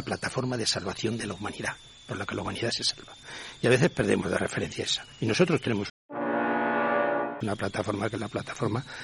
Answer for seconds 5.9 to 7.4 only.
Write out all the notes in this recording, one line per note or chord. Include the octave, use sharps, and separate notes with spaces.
A#1 E2 A#2 C#3 C#4 D4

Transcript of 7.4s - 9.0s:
una plataforma que es la plataforma